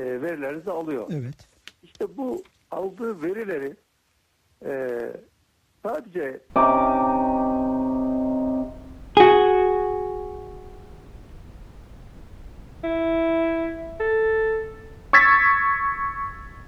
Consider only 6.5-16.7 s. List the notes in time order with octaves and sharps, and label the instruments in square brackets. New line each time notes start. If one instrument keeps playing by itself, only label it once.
[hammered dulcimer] C3 C#4 D#4 D6
[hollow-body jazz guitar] F#4 G#4
[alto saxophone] E4
A4
[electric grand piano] C#6 E6 G#6 A6 B6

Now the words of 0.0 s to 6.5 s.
verilerinizi alıyor. Evet. İşte bu aldığı verileri e, sadece